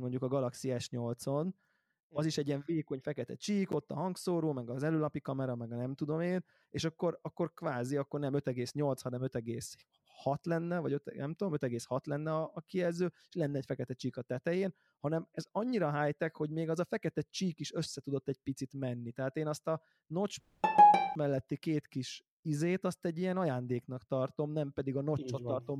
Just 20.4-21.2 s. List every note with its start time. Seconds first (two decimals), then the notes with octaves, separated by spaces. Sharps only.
20.64 A5
20.78 G#5
20.94 G5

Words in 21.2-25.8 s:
melletti két kis izét, azt egy ilyen ajándéknak tartom, nem pedig a notchot tartom